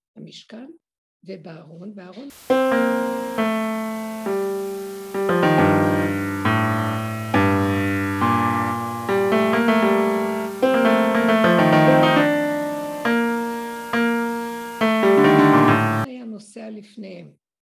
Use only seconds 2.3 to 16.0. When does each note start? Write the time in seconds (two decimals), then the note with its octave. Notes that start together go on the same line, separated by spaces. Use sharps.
2.50 C4
2.72 A#3
3.38 A3
4.26 G3
5.14 G3
5.29 F3
5.43 D#3
5.58 G2
6.45 A2
7.34 G2
8.21 A#2
9.09 G3
9.32 A3
9.53 A#3
9.68 A3
9.82 G3
10.62 C4
10.74 A#3
10.85 A3
11.15 A#3
11.28 A3
11.44 F3
11.58 D#3
11.73 D#3
11.87 C4
12.03 D#4
12.16 D4
13.05 A#3
13.93 A#3
14.81 A3
15.03 G3
15.17 D3
15.24 D#3
15.38 D3
15.53 A#2
15.68 A2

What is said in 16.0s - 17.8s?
היה נוסע לפניהם.